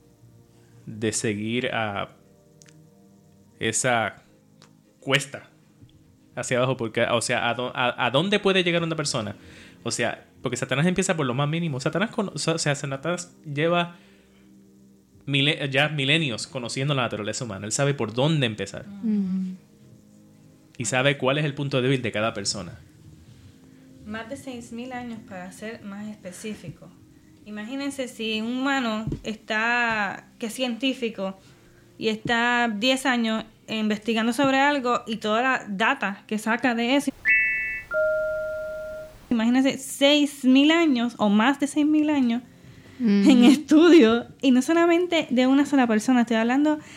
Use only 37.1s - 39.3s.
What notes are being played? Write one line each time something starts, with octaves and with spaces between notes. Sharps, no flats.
A6 B6 C#7 E7
D#5 F6